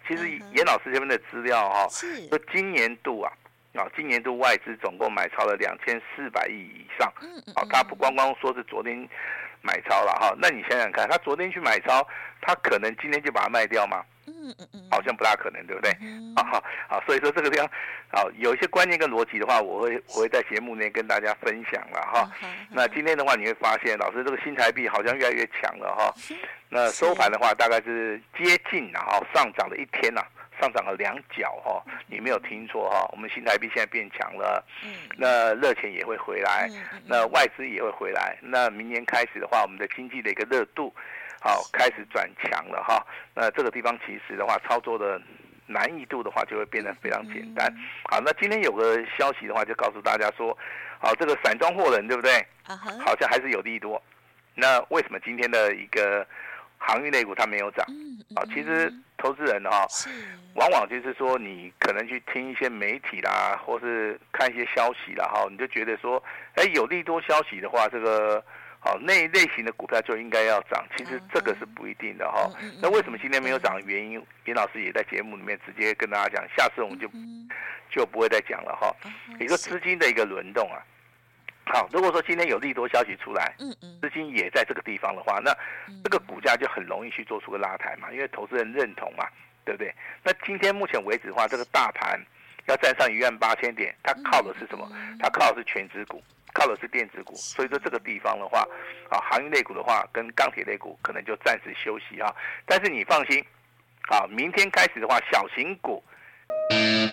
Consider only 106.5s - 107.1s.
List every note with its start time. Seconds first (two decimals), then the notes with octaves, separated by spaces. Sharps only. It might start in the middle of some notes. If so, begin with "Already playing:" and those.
Already playing: D#5
106.71 A2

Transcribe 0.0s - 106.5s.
其实严老师这边的资料哈，说今年度啊啊今年度外资总共买超了两千四百亿以上。啊，他不光光说是昨天买超了哈，那你想想看，他昨天去买超，他可能今天就把它卖掉吗？嗯嗯嗯，好像不大可能，对不对？啊好，好，所以说这个地方，好有一些观念跟逻辑的话，我会我会在节目内跟大家分享了哈。那今天的话，你会发现老师这个新台币好像越来越强了哈。那收盘的话，大概是接近了哈上涨了一天呐，上涨了两角哈，你没有听错哈，我们新台币现在变强了，嗯。那热钱也会回来，那外资也会回来，那明年开始的话，我们的经济的一个热度好开始转强了哈，那这个地方其实的话，操作的难易度的话就会变得非常简单。好，那今天有个消息的话，就告诉大家说，好，这个散装货人对不对？好像还是有利多。那为什么今天的一个航运类股它没有涨？啊，其实投资人哈，往往就是说你可能去听一些媒体啦，或是看一些消息啦哈，你就觉得说，哎，有利多消息的话，这个好那一类型的股票就应该要涨。其实这个是不一定的哈。那为什么今天没有涨的原因，严老师也在节目里面直接跟大家讲，下次我们就就不会再讲了哈。一个资金的一个轮动啊。好，如果说今天有利多消息出来，嗯嗯，资金也在这个地方的话，那这个股价就很容易去做出个拉抬嘛，因为投资人认同嘛，对不对？那今天目前为止的话，这个大盘要站上一万八千点，它靠的是什么？它靠的是全值股，靠的是电子股。所以说这个地方的话，啊，航运类股的话，跟钢铁类股可能就暂时休息啊。但是你放心，啊，明天开始的话，小型股